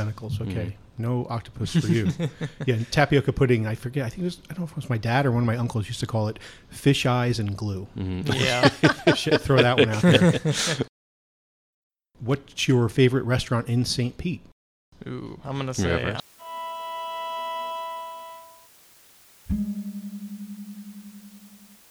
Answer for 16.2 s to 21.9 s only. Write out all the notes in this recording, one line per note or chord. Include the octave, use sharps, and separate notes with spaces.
E5 B5
G3 G#3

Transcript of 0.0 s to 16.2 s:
Tentacles. Okay. Mm-hmm. No octopus for you. yeah, and tapioca pudding. I forget. I think it was. I don't know if it was my dad or one of my uncles used to call it fish eyes and glue. Mm-hmm. Yeah. Shit, throw that one out there. What's your favorite restaurant in St. Pete? Ooh, I'm gonna say first.